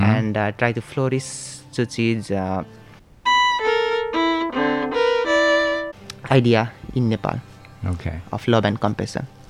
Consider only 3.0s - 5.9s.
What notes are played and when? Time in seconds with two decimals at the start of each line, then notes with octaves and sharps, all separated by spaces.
3.26 B5
3.61 A4 A#4
4.13 E4
4.52 D3 C4
4.93 A#4 B4
5.26 E4 D5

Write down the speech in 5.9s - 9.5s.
idea in Nepal Okay. of love and compassion.